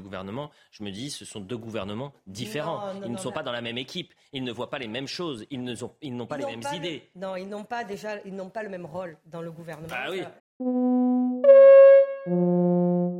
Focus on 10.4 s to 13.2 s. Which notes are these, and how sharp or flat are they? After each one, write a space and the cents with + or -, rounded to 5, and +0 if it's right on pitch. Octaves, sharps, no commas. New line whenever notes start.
B3 +20
C#5 -25
F3 +20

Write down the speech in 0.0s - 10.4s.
gouvernement, je me dis ce sont deux gouvernements différents. ils ne sont pas dans la même équipe. Ils ne voient pas les mêmes choses. Ils n'ont pas les mêmes idées. non, ils n'ont pas déjà, ils n'ont pas le même rôle dans le gouvernement. Ah oui,